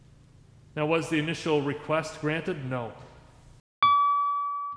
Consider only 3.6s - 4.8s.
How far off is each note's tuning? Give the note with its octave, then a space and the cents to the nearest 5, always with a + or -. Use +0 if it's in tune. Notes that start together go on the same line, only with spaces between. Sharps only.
D6 -40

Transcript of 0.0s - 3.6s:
Now, was the initial request granted? No.